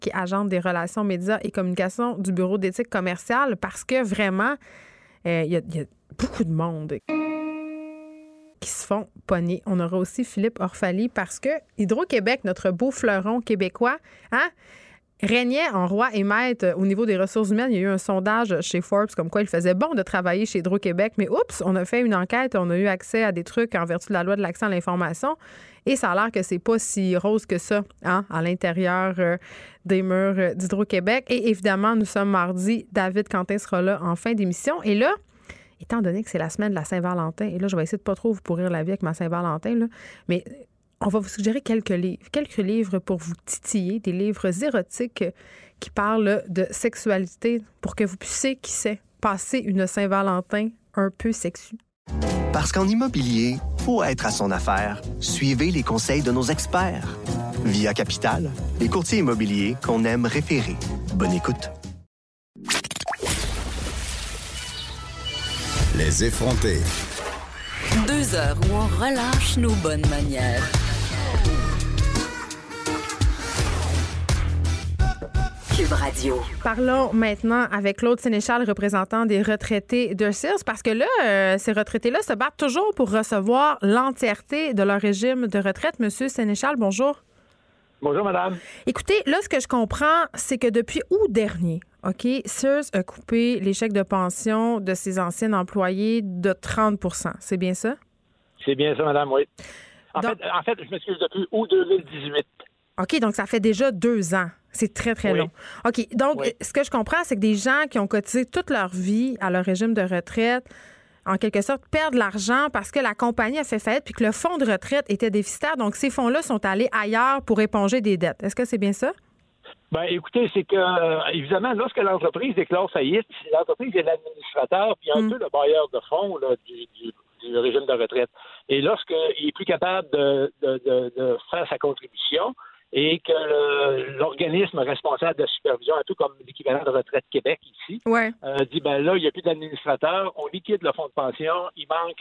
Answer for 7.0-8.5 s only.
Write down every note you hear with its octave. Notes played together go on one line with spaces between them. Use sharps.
D#4